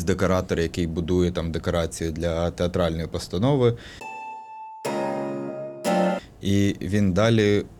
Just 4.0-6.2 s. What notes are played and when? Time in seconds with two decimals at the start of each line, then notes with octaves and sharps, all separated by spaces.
4.01 A5
4.85 D#2 A#2 C#3 G#3 D#5 A#5
5.84 F#3 A3 C4 D4 D#4 F4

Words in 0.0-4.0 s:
декоратор, який будує там декорацію для театральної постанови,